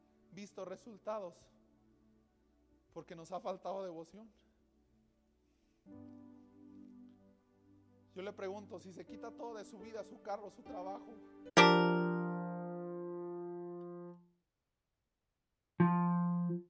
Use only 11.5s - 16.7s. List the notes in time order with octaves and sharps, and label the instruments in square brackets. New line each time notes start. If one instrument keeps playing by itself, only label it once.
[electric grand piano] F3 [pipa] D4 G4 A#4
[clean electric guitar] F3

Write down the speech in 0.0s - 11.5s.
visto resultados porque nos ha faltado devoción. Yo le pregunto, si se quita todo de su vida, su carro, su trabajo,